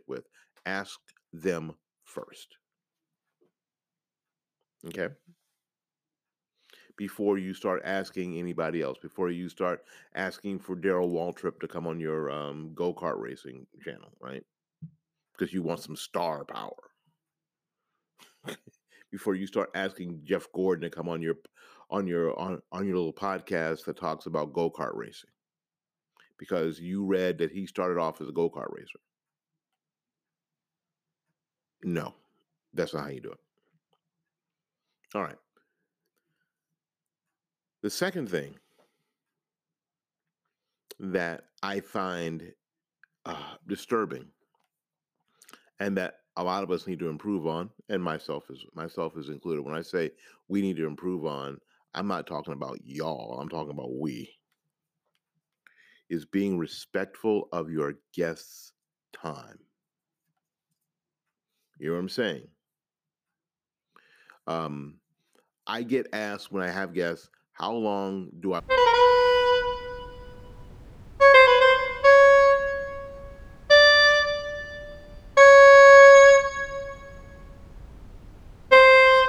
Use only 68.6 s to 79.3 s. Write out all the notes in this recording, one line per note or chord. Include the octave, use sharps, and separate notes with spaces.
C5
B4
A#4
B4
C#5
C5
B4
C5
C#5
D5
C#5
C5